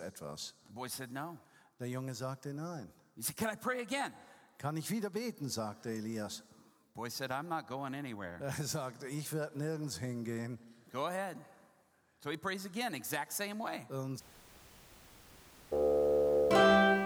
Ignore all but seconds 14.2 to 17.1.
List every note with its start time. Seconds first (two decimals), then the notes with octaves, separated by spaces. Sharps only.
15.72 D2
16.51 G3 E4 F4 G4